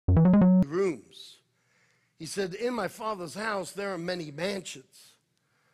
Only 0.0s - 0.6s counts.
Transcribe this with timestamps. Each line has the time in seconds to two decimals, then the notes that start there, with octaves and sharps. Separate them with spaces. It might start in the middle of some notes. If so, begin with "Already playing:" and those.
0.08 F#2
0.16 E3
0.25 F#3
0.33 G#3
0.41 F#3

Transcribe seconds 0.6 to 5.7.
rooms. He said, In my father's house, there are many mansions.